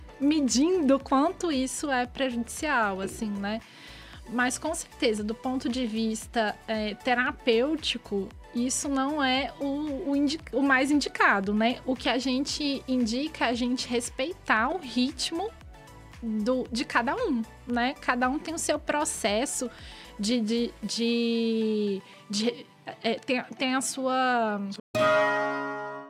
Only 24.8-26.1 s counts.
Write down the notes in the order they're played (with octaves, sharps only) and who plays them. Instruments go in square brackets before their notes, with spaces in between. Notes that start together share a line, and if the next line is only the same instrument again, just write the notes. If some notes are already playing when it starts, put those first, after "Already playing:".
[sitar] C#3 G#3 [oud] D#5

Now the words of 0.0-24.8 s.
medindo quanto isso é prejudicial, assim, né? Mas com certeza, do ponto de vista é, terapêutico, isso não é o, o, o, mais indicado, né? O que a gente indica é a gente respeitar o ritmo do, de cada um, né? Cada um tem o seu processo de, de, de, de é, tem, tem a sua,